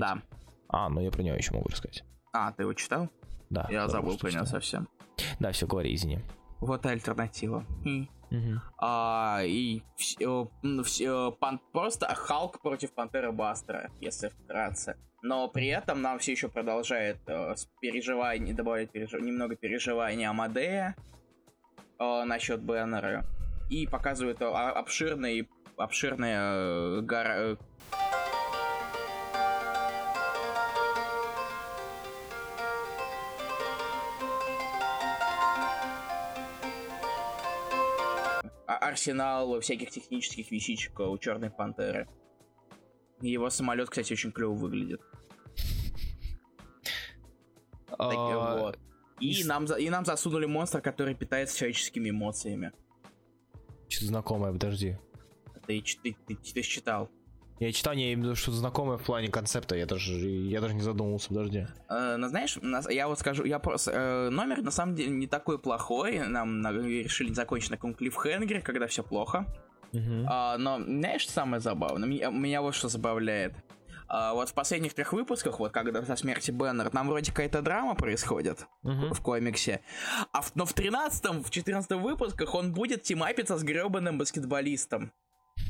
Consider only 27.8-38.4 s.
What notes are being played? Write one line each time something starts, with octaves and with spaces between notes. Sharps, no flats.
D5 G5
G4
C5 F5
G4
A#4 D5
G4 A#4 D5
A#3
A#4 D5
G4
A#3 D5 G5
A#3
D5 G5
G4
A#3 C5 F5
A#4 D5
A#3
F5 A#5
A#3
A#4 D5
A#3 A#4
A#3
C5
A#3
G4
G4
A#3
A#3 A#4
G4
C5
G4
C4 D5
C5
A#4 D5
C4
A#4 D5
C4
C4 C5
C5
C4
G5 C6
G4
F5 A#5
C4 F5 A#5
F5 A#5
F4 C6
F5 A#5
C4
D5 G5
C4
F4
C4
C4 A#4
F4
A#4 D5
F4
D5
F4 C5
C4 C5
F4 A#4 D5
G5
A#3 C5 F5